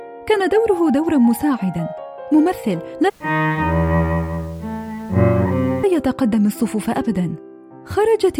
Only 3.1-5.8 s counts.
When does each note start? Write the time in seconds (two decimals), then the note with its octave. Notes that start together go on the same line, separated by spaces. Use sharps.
3.22 D#3 D#4
3.63 E2
4.62 A3
5.10 F#2 A#2
5.49 C3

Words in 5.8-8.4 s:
يتقدم الصفوف أبدا. خرجت